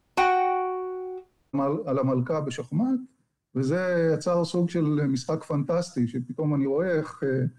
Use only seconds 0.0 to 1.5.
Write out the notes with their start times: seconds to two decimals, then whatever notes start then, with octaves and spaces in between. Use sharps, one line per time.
0.17 F#4 F#5 G5